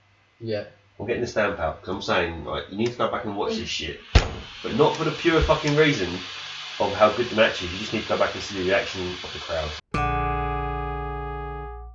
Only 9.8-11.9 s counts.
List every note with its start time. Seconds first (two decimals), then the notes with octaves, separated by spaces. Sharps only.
9.94 A#1 D3 G#4 F#5 D6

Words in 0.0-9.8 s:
Yeah. I'm getting the stamp out because I'm saying, right, you need to go back and watch this mm. shit, but not for the pure fucking reason of how good the match is. You just need to go back and see the reaction of the crowd.